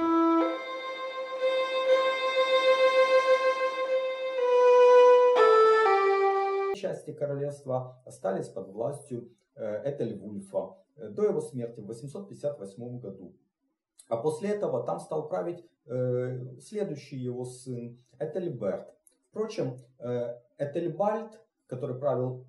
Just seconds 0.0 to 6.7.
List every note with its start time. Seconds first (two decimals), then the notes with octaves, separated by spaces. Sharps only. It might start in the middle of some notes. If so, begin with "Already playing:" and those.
Already playing: E4
0.40 C5
1.39 C5
1.89 C5
3.87 C5
4.37 B4
5.36 A4
5.86 G4
6.34 G4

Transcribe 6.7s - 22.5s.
части королевства остались под властью э, Этельвульфа э, до его смерти в 858 году. А после этого там стал править э, следующий его сын Этельберт. Впрочем, Этельбальд, который правил